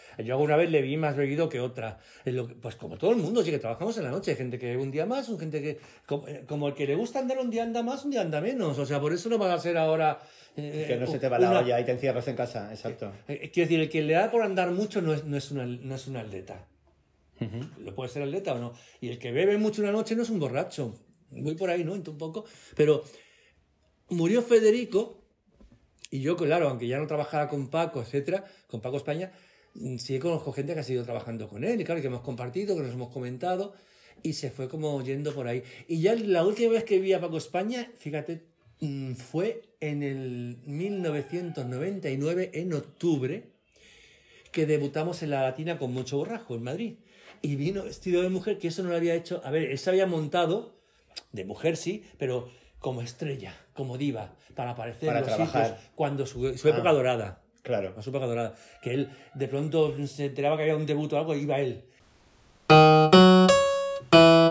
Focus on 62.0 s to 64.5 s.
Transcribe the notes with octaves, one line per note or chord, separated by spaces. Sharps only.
D#3
F#3
C#5
E3